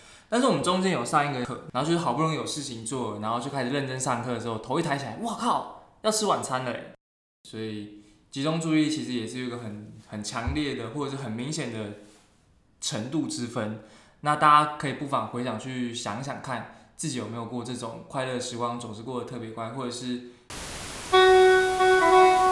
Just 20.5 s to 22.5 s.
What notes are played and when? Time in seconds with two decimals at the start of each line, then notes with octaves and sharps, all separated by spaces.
21.13 F#4
21.79 F#4
22.01 E4
22.12 F#4